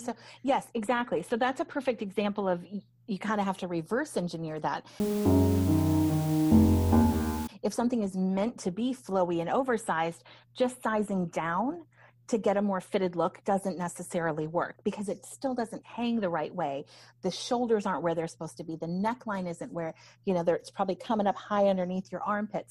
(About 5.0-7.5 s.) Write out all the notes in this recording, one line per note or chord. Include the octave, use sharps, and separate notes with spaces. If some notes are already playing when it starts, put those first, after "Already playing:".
Already playing: G#3
F#2
D#3
D#3
F1
D#2